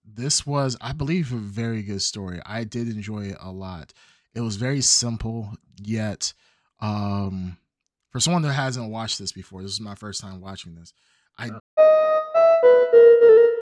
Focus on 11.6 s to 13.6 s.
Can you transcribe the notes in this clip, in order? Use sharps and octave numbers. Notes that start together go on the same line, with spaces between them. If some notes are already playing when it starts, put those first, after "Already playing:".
D#5
E5
B4
A#4
A#4
A4
A#4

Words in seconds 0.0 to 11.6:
this was, I believe, a very good story. I did enjoy it a lot. It was very simple, yet um for someone that hasn't watched this before, this is my first time watching this. I